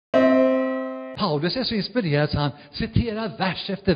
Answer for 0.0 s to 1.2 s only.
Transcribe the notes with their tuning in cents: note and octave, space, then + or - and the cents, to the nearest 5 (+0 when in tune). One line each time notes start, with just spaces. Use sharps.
C4 +0 E5 -40